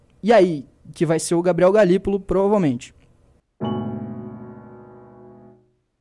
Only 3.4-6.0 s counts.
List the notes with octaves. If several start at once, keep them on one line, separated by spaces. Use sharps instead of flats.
G#1 D2 B2 G#5 C#6 F#7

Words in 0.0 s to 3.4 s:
E aí, que vai ser o Gabriel Galípolo, provavelmente.